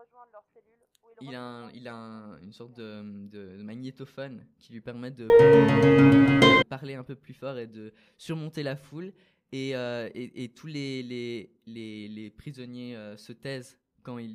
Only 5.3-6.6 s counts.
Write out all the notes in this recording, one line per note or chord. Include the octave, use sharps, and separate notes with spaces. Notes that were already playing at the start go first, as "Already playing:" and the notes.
Already playing: A#4
C#3
A3
C#3
C#3
C#4
C#3
C#3
C#3 C5